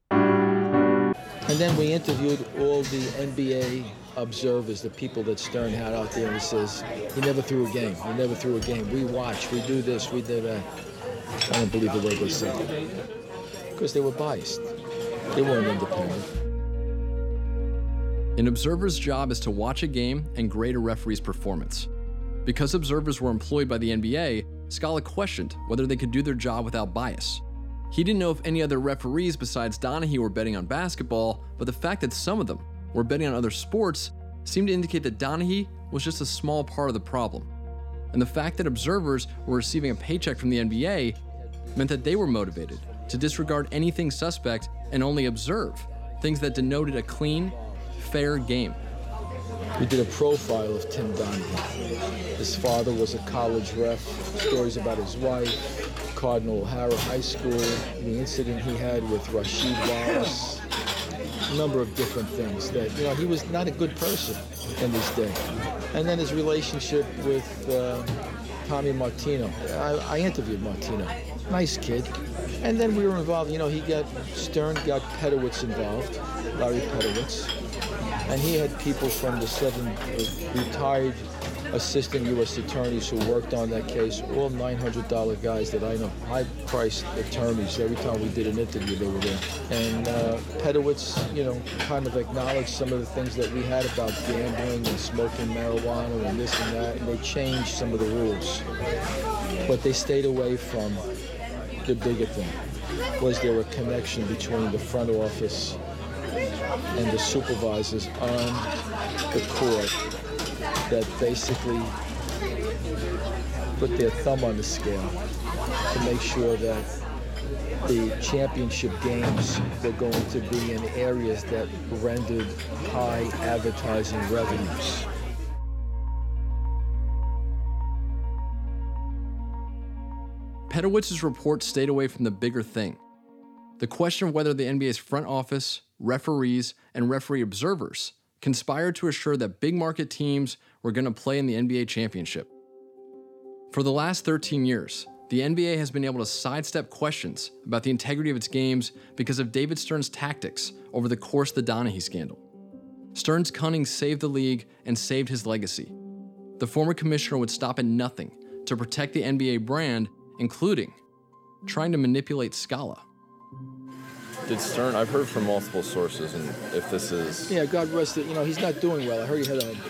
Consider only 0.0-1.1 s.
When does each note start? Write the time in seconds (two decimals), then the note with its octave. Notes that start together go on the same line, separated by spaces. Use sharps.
0.11 A2 G3 D4 F#4
0.73 B2 G3 D4 F#4